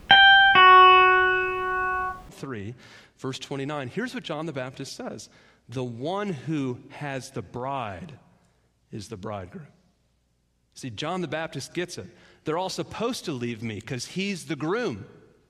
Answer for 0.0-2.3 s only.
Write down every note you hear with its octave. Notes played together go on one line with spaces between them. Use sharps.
G5
F#4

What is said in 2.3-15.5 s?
3, verse 29, here's what John the Baptist says The one who has the bride is the bridegroom. See, John the Baptist gets it. They're all supposed to leave me because he's the groom